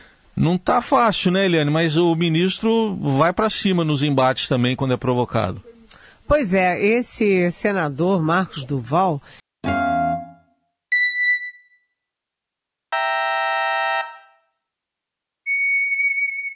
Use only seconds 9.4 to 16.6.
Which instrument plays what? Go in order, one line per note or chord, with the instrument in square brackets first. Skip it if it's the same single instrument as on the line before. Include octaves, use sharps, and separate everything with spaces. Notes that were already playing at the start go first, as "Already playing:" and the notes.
[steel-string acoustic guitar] E2 C#4 F5
[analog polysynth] B6
[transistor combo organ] E5 G5 A#5
[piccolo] C#7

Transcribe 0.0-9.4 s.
Não tá fácil, né, Eliane? Mas o ministro vai para cima nos embates também quando é provocado. Pois é, esse senador Marcos Duval,